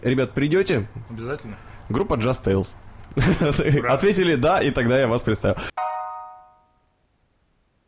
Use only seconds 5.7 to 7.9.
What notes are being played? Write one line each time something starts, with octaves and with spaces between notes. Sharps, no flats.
D#5 F#5 A#5 C6 D#6